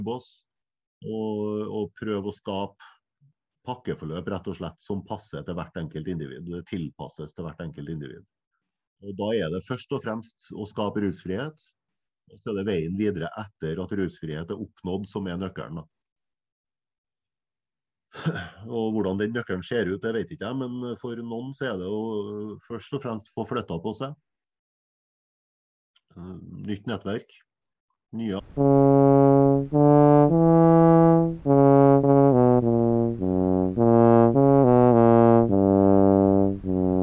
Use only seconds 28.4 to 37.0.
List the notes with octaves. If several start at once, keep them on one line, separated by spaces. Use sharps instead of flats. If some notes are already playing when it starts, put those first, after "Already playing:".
C#3
D3
E3
C#3
C#3
B2
A#2
F#2
A#2
C#3
B2
A#2
G2
F#2